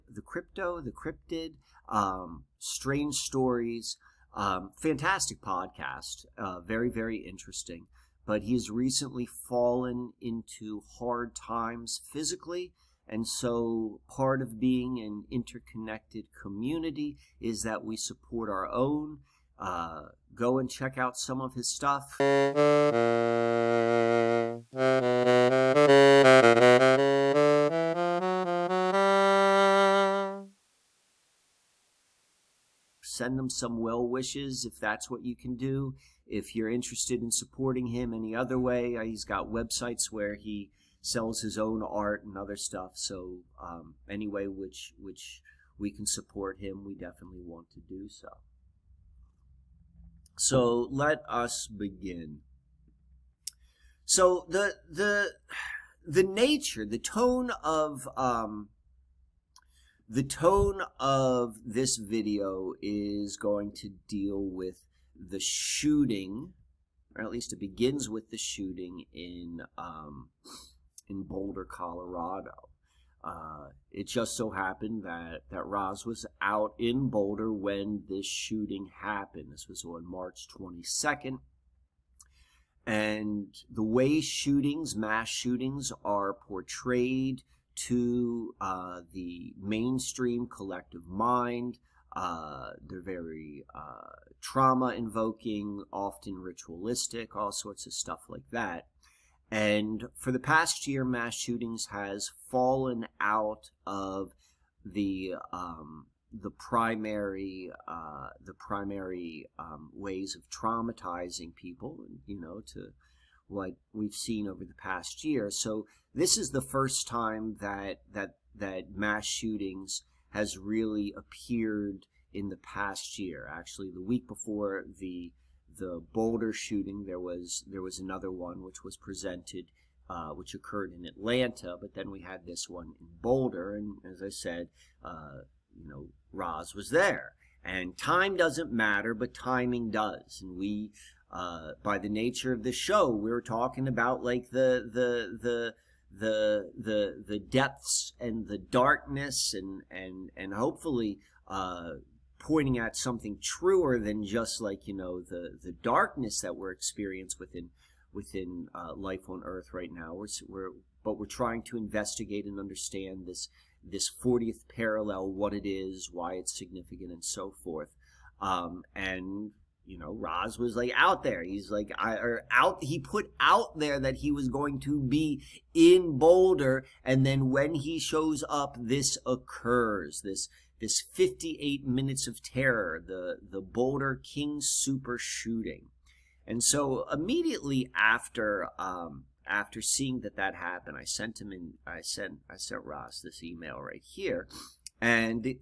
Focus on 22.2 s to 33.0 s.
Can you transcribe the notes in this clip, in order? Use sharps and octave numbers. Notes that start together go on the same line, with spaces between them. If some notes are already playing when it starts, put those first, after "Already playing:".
Already playing: C#3
D3
A#2
C3
B2
B2
C3
D3
C#3
C3
A#2
A#2
B2
C3
C#3
D3
E3
F3
F#3
F3
F#3
G3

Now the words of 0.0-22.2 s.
the crypto, the cryptid, um, strange stories. Um, fantastic podcast, uh, very very interesting. But he's recently fallen into hard times physically and so part of being an interconnected community is that we support our own. Uh, go and check out some of his stuff.